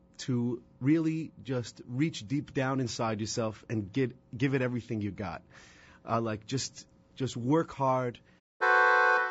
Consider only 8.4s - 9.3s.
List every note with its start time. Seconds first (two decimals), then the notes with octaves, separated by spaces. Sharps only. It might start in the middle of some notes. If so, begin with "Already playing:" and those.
8.61 F#4 A4 B4 C5